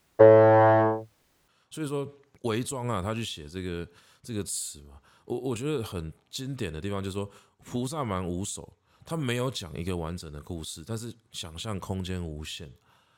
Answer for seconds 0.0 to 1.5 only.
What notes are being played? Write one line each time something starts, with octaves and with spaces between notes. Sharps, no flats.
A2